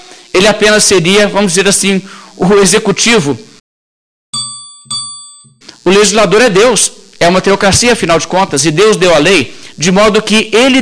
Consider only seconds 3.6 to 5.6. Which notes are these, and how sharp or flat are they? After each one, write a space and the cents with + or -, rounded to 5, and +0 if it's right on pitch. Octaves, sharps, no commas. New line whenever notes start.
D6 -30
D6 -30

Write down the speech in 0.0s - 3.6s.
Ele apenas seria, vamos dizer assim, o executivo.